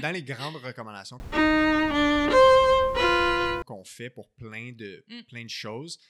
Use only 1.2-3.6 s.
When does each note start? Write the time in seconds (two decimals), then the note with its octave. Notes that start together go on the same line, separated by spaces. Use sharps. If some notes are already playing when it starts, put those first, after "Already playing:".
1.33 D#4
1.93 D4
2.31 C5
2.96 F4 B4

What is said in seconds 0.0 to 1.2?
dans les grandes recommandations